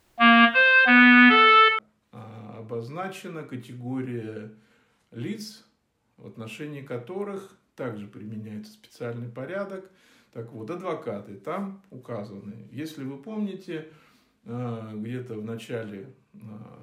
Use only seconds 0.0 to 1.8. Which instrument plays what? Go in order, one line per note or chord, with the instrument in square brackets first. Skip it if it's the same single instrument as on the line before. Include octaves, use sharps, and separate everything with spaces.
[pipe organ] A#3
C5
B3
A4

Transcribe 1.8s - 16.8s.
а, обозначена категория лиц, в отношении которых также применяется специальный порядок. Так вот, адвокаты там указаны. Если вы помните, а, где-то в начале